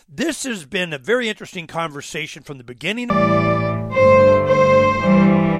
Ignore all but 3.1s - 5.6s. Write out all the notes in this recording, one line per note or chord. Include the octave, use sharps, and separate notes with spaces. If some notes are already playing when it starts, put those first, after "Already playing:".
Already playing: A2 E3 G3 D5
G2 D3 A3 C5
C5
G2 E3 G3